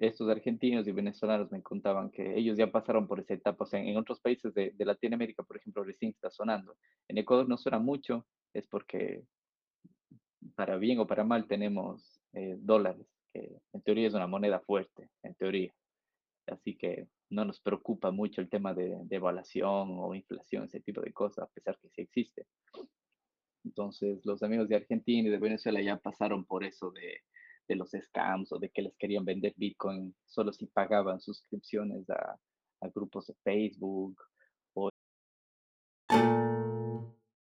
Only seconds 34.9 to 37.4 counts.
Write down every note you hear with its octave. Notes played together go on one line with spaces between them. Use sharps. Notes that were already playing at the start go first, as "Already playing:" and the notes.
A#2 A3 A5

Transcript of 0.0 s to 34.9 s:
estos argentinos y venezolanos me contaban que ellos ya pasaron por esa etapa. O sea, en otros países de, de Latinoamérica, por ejemplo, recién está sonando. En Ecuador no suena mucho, es porque para bien o para mal, tenemos eh, dólares, que en teoría es una moneda fuerte, en teoría. Así que no nos preocupa mucho el tema de, devaluación o inflación, ese tipo de cosas, a pesar que sí existe. Entonces, los amigos de Argentina y de Venezuela ya pasaron por eso de, de los scams o de que les querían vender Bitcoin solo si pagaban suscripciones a, a grupos de Facebook o